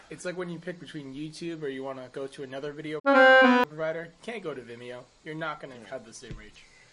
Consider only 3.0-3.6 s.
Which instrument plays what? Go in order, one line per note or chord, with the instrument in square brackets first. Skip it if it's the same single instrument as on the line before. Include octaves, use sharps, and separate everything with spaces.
[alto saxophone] C#4
C4
B3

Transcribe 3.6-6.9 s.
provider. You can't go to Vimeo. You're not going to have the same reach.